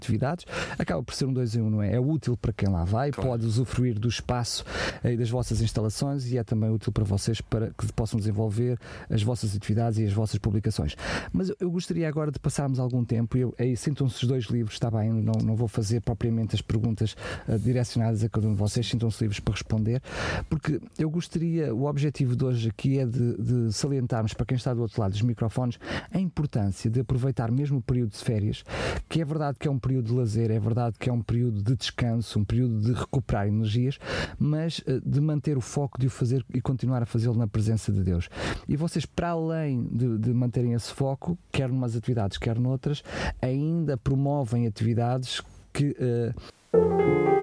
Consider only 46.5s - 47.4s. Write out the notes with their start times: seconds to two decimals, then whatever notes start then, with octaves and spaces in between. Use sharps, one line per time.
46.74 F2 A4
46.82 G#4
46.90 G4
46.99 G#4
47.04 D3 F3
47.26 G4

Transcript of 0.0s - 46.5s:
atividades. Acaba por ser um dois em um, não é? É útil para quem lá vai, Claro. pode usufruir do espaço eh, e das vossas instalações e é também útil para vocês para que possam desenvolver as vossas atividades e as vossas publicações. Mas eu- gostaria agora de passarmos algum tempo, eu, aí sintam-se os dois livros, está bem, não, não vou fazer propriamente as perguntas eh, direcionadas a cada um de vocês, sintam-se livres para responder, porque eu gostaria, o objetivo de hoje aqui é de, de salientarmos para quem está do outro lado dos microfones a importância de aproveitar mesmo o período de férias, que é verdade que é um período de lazer, é verdade que é um período de descanso, um período de recuperar energias, mas eh, de manter o foco de o fazer e continuar a fazê-lo na presença de Deus. E vocês, para além de, de manterem esse foco, quer numas atividades, quer noutras, ainda promovem atividades que, uh,